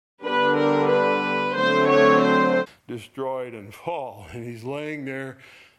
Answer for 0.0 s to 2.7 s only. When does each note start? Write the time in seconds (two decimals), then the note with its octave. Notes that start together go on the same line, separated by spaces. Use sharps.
0.23 D3 G3 B3 D4 B4
0.57 A#4
0.90 B4
1.57 D3 F#3 A3 C4 C5
1.89 C#5
2.23 C5